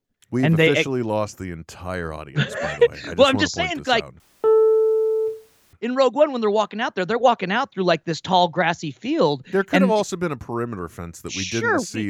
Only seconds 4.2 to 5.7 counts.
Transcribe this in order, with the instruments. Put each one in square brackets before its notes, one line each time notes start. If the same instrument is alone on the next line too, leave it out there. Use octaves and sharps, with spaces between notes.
[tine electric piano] A4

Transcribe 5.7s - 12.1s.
in rogue one when they're walking out there they're walking out through like this tall grassy field there could have also been a perimeter fence that we sure didn't see.